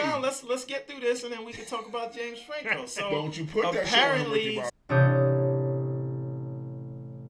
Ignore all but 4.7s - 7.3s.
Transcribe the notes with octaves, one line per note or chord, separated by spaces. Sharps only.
A1 C3 D4 C#5 D#6 G6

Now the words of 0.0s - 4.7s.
down. Let's let's get through this, and then we can talk about James Franco. So Don't you put that shit on him, apparently, Bobby.